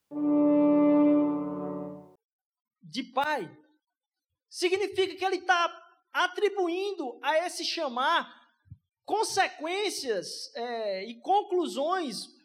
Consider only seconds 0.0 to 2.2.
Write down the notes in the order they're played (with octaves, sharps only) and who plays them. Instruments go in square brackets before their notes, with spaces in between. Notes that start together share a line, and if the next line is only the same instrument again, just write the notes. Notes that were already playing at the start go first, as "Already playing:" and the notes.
[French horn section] F#2 D3 F#3 D4